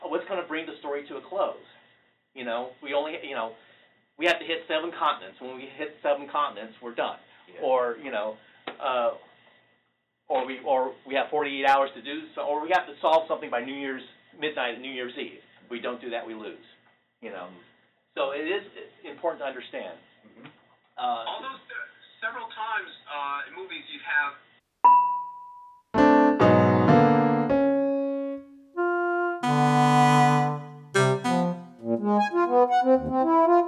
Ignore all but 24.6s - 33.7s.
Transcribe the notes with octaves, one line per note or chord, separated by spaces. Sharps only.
B5
A3 C4 D4
G#2 B2 F#3 D#4
D3 A#3 B3
C#4
F4
D3 B3
C3 G3
F3 B3
A#2
G#3
G#5
F4
B3
F#5
C4
D#2
C4
E4
F4